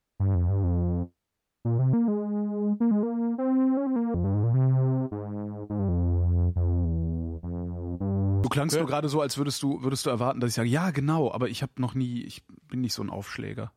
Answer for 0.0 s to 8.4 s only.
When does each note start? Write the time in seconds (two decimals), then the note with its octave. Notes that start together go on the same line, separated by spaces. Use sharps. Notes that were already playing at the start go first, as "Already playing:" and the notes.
0.20 G2
0.35 F2
0.49 G2
0.64 F2
1.65 A#2
1.79 C3
1.93 A#3
2.08 G#3
2.80 A#3
2.91 G#3
3.03 A#3
3.38 C4
3.77 C#4
3.87 C4
3.96 A#3
4.14 F2
4.24 G2
4.34 G#2
4.43 A#2
4.54 C3
5.11 G#2
5.70 G#2
5.79 G2
5.89 F2
6.56 F2
6.85 E2
7.43 F2
8.00 G2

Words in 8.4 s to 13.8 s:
Du klangst nur gerade so, als würdest du würdest du erwarten, dass ich sage, ja genau, aber ich habe noch nie, ich bin nicht so ein Aufschläger.